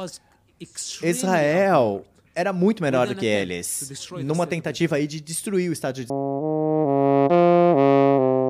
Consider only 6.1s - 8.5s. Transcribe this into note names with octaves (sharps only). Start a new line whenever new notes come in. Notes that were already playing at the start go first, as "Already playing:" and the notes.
Already playing: C#3
D#3
C#3
F3
C#3
C3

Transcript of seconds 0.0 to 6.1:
Israel era muito menor do que eles, numa tentativa aí de destruir o Estado de